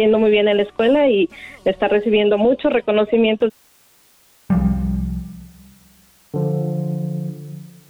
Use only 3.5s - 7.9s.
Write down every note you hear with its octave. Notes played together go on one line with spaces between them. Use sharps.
C2 F3 G3
D3 F3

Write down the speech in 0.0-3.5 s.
yendo muy bien en la escuela y está recibiendo muchos reconocimientos